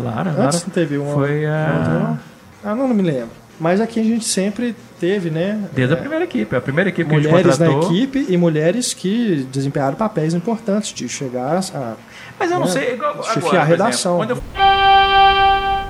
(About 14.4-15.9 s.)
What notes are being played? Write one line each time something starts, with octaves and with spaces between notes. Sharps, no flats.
G4 G5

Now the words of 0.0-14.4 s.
Lara, Antes Lara. não teve uma. Foi a- não? Ah, não, não me lembro. Mas aqui a gente sempre teve, né? Desde a é, primeira equipe. A primeira equipe que a gente mulheres na equipe e mulheres que desempenharam papéis importantes de chegar a. Mas eu não né, sei, igual agora, a redação, exemplo, quando eu né?